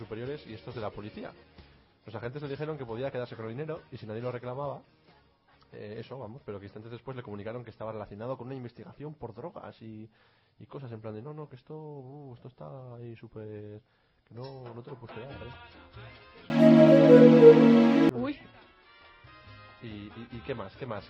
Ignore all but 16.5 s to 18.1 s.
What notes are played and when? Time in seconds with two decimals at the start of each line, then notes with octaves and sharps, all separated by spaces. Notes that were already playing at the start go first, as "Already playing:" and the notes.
Already playing: D#3 A#3 C#4 E4
16.60 D#5
16.75 D#5
16.86 D#5
16.91 C#5
17.07 B4
17.38 A#4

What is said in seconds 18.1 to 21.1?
un- Uy, y, y, y qué más? ¿Qué más?